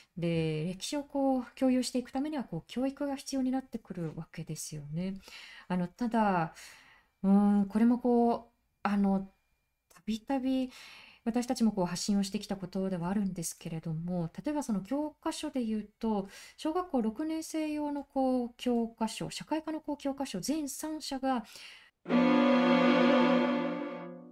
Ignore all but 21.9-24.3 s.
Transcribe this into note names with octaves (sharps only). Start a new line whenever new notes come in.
F3 B3 D4 C#5